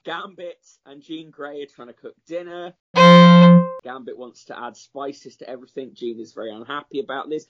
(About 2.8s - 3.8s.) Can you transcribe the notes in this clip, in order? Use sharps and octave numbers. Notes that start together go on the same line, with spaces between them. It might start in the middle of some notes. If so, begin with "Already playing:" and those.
F3 C5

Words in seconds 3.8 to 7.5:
Gambit wants to add spices to everything. Jean is very unhappy about this.